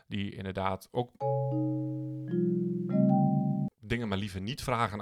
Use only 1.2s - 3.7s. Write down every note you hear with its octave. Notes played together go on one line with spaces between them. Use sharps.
C3 A4 C#5 G#5
D#4
F3 G3 F4
C#3 G3 A3 C4 D#5
D3 G5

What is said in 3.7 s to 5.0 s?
dingen maar liever niet vragen